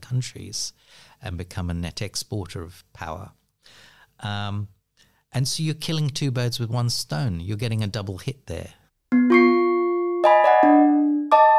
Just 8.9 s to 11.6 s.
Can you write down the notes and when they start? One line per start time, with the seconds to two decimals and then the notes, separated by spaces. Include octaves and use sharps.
9.12 B3
9.30 F4 C#6 C7
10.24 D#5 G#5 B5
10.44 D5 D#5 F#5
10.63 D4
11.32 D#5 A5 D6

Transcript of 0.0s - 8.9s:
countries, and become a net exporter of power. Um, and so you're killing two birds with one stone. You're getting a double hit there.